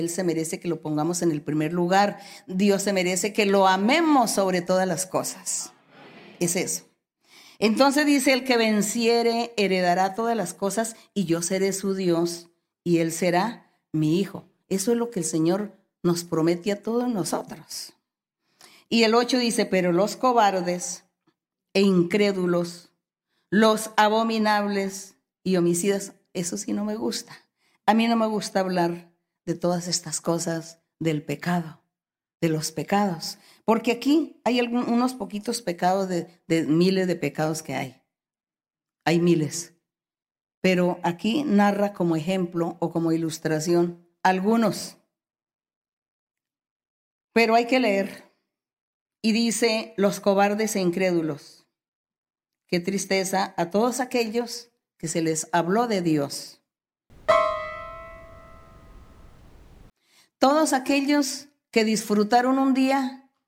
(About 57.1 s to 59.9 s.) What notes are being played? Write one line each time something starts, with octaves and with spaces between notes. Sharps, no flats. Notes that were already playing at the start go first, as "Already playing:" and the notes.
D#5 E5 C6 C#6